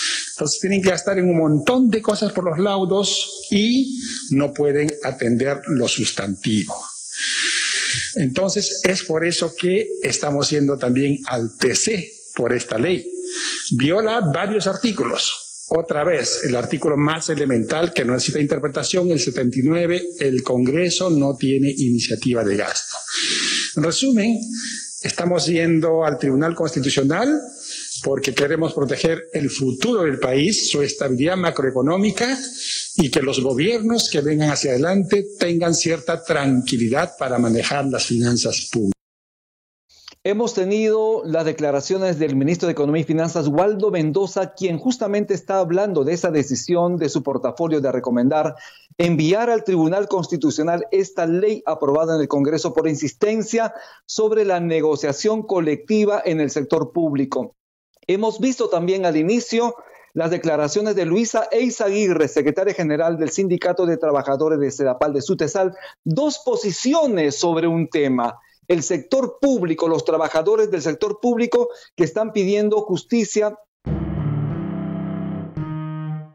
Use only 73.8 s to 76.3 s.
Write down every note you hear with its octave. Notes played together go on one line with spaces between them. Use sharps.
C#2 G2 D#3 E3
A1 D3
G2 E3
D#3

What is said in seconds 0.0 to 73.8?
Entonces tienen que gastar en un montón de cosas por los laudos y no pueden atender lo sustantivo. Entonces, es por eso que estamos yendo también al TC por esta ley. Viola varios artículos. Otra vez, el artículo más elemental que no necesita interpretación, el 79, el Congreso no tiene iniciativa de gasto. En resumen, estamos yendo al Tribunal Constitucional porque queremos proteger el futuro del país, su estabilidad macroeconómica y que los gobiernos que vengan hacia adelante tengan cierta tranquilidad para manejar las finanzas públicas. Hemos tenido las declaraciones del ministro de Economía y Finanzas, Waldo Mendoza, quien justamente está hablando de esa decisión de su portafolio de recomendar enviar al Tribunal Constitucional esta ley aprobada en el Congreso por insistencia sobre la negociación colectiva en el sector público. Hemos visto también al inicio las declaraciones de Luisa Eizaguirre, secretaria general del Sindicato de Trabajadores de Sedapal de Sutesal, dos posiciones sobre un tema. El sector público, los trabajadores del sector público que están pidiendo justicia,